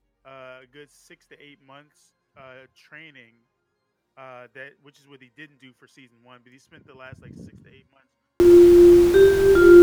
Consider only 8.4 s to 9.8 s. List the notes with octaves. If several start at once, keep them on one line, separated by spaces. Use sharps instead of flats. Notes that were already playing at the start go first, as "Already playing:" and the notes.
Already playing: F4
G4
F4